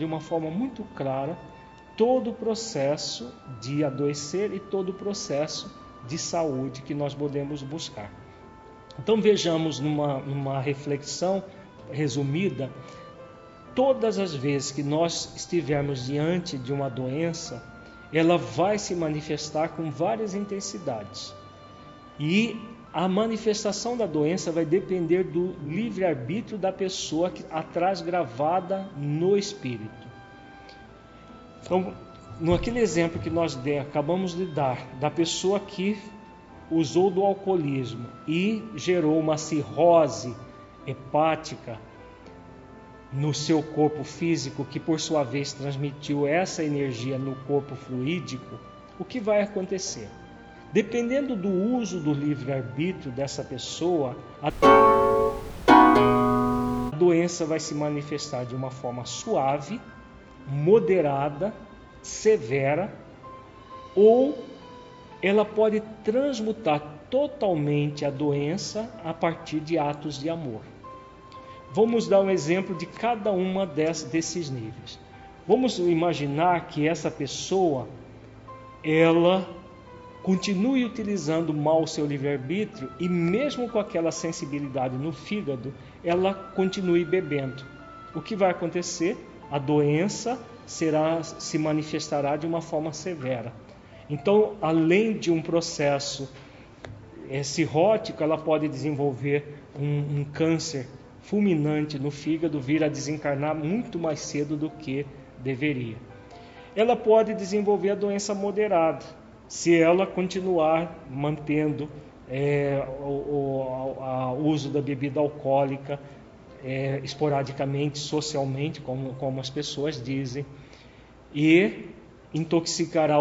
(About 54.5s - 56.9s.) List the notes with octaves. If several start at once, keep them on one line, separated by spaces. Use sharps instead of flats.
A#2 A3 C#4 G4 A4 C#5
B3 C#4 D#4 F4 F#4 B4
B2 G#4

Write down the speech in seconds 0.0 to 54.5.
uma forma muito clara todo o processo de adoecer e todo o processo de saúde que nós podemos buscar. Então vejamos numa, numa reflexão resumida, todas as vezes que nós estivermos diante de uma doença, ela vai se manifestar com várias intensidades. E a manifestação da doença vai depender do livre-arbítrio da pessoa que atrás gravada no espírito. Então, no aquele exemplo que nós acabamos de dar, da pessoa que usou do alcoolismo e gerou uma cirrose hepática no seu corpo físico, que por sua vez transmitiu essa energia no corpo fluídico, o que vai acontecer? Dependendo do uso do livre-arbítrio dessa pessoa, a